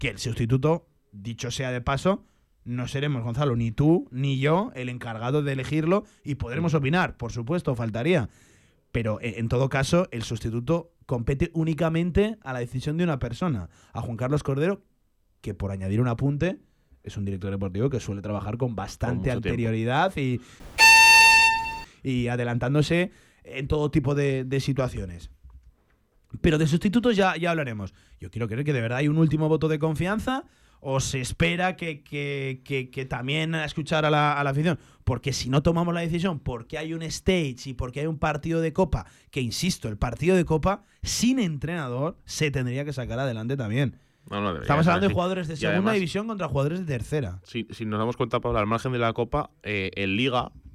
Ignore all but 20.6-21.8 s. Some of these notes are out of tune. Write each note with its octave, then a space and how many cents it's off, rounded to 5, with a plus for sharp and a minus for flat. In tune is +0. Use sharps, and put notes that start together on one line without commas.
A5 +40